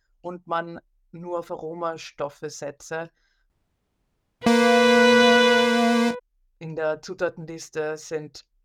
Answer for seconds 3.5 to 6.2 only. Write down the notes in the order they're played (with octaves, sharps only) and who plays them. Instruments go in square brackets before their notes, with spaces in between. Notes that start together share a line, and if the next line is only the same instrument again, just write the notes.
[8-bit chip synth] A#3 [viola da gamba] B4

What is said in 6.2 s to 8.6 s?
In der Zutatenliste sind,